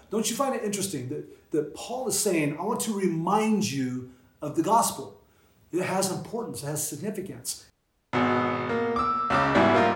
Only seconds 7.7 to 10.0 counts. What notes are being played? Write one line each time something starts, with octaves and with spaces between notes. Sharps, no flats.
G#1 B2
A#3
D6 E6
C#2 C#3 D6
G#2 B2 G3 E4
A#3 F4 A#4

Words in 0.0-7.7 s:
Don't you find it interesting that, that Paul is saying, I want to remind you of the gospel? It has importance, it has significance.